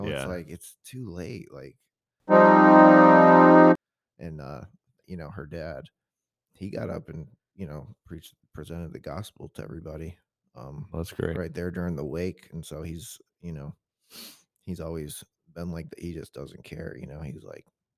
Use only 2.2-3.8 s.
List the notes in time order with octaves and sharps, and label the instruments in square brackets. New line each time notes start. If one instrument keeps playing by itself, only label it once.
[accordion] F3 G3 C4 D#4